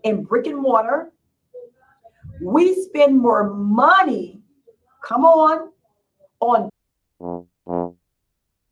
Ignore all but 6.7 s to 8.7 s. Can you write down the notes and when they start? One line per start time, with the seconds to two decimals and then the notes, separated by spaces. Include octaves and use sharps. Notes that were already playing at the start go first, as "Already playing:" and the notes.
7.21 F2
7.69 F2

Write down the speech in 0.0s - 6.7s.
in brick and mortar. We spend more money, come on, on